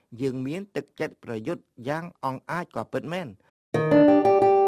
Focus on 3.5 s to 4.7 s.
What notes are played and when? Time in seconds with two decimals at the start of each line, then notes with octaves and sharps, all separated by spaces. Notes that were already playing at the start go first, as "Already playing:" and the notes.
3.74 D#3
3.91 D4
4.08 G4
4.25 G4
4.42 G4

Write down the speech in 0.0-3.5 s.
យើងមានទឹកចិត្តប្រយុទ្ធយ៉ាងអង្អាចក៏ពិតមែន